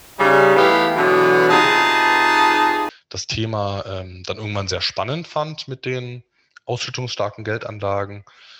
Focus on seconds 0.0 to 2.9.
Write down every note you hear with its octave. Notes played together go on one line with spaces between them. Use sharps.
C#3 G3 D#4
E3 A3 B3 G4 F5
B2 D3 E3 F#3 G#3 B3
C3 D#4 F4 G#4 B4 A5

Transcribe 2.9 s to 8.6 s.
das Thema ähm, dann irgendwann sehr spannend fand mit den ausschüttungsstarken Geldanlagen